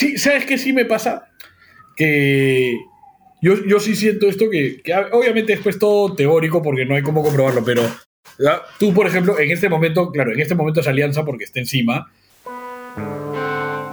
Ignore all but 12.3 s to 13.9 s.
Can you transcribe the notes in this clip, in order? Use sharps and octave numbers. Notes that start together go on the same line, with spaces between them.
B3 B4
G#2 D3
C4 F#5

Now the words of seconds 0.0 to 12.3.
¿Sabes qué sí me pasa? Que yo, yo sí siento esto que, que obviamente después todo teórico porque no hay cómo comprobarlo, pero tú, por ejemplo, en este momento, claro, en este momento es Alianza porque está encima,